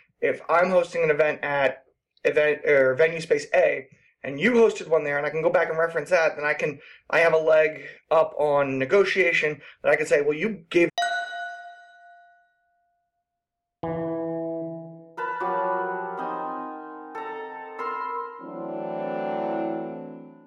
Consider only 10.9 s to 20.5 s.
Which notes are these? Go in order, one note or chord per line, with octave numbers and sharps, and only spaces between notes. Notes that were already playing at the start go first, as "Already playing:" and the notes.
F5 F#6
E3
A#4 B4 A5 B5
F3 F#3 G4
C4 D#4 G#5
A4 A#5
A#4 B5 C6 E6
E3 F#3 A3 C4 D4 E4